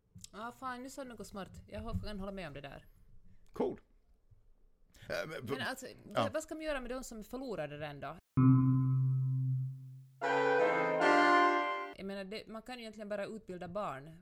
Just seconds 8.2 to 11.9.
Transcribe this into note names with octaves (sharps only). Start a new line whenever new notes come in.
C3
C#3 A4 B4 F5 G5
E3 C4 D#4 A4 C5
D4 F4 G4 F5 C6